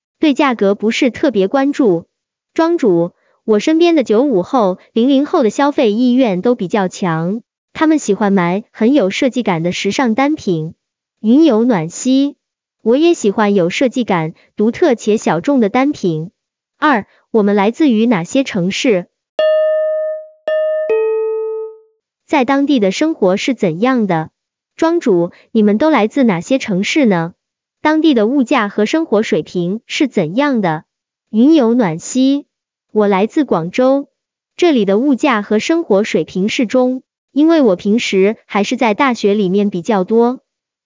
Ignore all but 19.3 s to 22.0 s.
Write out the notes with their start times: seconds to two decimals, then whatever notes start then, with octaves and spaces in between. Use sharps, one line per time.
19.39 D#5
20.48 D#5
20.90 A4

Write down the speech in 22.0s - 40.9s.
在当地的生活是怎样的？庄主，你们都来自哪些城市呢？当地的物价和生活水平是怎样的？云有暖溪，我来自广州，这里的物价和生活水平适中，因为我平时还是在大学里面比较多。